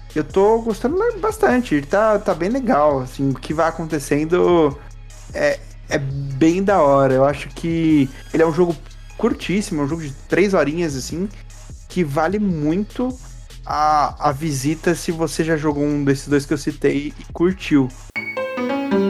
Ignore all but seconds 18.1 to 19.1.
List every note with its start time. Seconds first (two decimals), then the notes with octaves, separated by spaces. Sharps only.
18.16 C#7
18.37 C5
18.57 B3
18.69 C#4
18.91 G3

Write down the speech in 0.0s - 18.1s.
Eu tô gostando bastante, ele tá, tá bem legal, assim, o que vai acontecendo é, é bem da hora. Eu acho que ele é um jogo curtíssimo, é um jogo de três horinhas, assim, que vale muito a, a visita se você já jogou um desses dois que eu citei e curtiu.